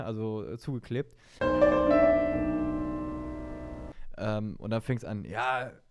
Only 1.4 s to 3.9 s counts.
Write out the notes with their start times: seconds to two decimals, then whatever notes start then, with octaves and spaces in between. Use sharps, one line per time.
1.41 B1 C5
1.61 D5
1.72 C5
1.87 D4 E5
2.02 D5
2.33 B1